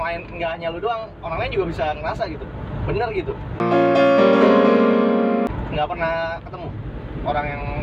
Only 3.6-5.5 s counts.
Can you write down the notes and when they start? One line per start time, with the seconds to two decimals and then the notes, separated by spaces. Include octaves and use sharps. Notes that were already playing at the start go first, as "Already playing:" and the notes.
Already playing: A#2 F3
3.71 C#4 F4
3.95 C#4 F4
4.18 G3 A#3
4.33 C#4
4.40 G#3 C4
4.65 A#3 C#4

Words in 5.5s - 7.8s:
Nggak pernah ketemu orang yang